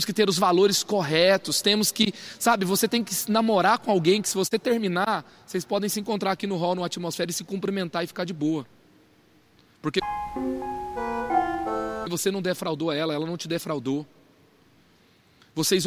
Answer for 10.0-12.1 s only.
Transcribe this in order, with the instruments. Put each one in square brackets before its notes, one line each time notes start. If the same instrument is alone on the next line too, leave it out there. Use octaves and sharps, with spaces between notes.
[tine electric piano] G#5 C6
[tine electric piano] C4 [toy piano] F#4
[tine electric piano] G#5
[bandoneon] A#3 B4
[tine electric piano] E4 [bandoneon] F4 [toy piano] F#5 G5
[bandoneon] A3 A4 [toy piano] C5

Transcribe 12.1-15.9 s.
você não defraudou ela, ela não te defraudou. Vocês